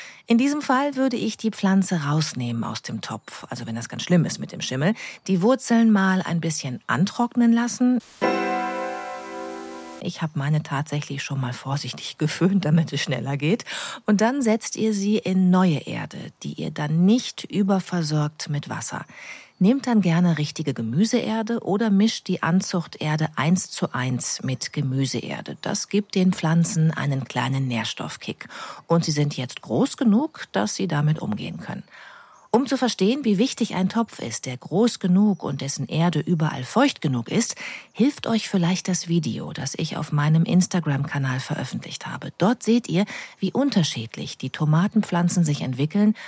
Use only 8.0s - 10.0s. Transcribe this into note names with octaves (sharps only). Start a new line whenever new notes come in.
G3 B3 E4 C5 F#5